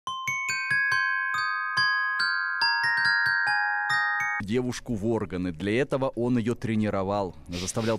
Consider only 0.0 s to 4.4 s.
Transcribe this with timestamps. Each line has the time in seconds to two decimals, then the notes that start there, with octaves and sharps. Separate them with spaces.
0.07 C6
0.28 C#7
0.49 G6 D#7
0.71 G#6
0.92 C6 G6
1.34 D#6 G6
1.77 C6 G#6
2.19 F6 G6
2.61 A#5 G#6
2.84 A#6
2.97 G6
3.05 F6 G#6
3.26 G6
3.47 G#5 G#6
3.90 D#6 G6 A#6
4.20 C#7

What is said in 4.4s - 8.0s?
девушку в органы. Для этого он ее тренировал, заставлял